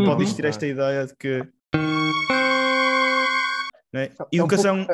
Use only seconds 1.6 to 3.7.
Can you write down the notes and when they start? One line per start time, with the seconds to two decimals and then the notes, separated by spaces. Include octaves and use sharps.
1.74 D#3 C#6
2.30 C4 C6 F#6 G6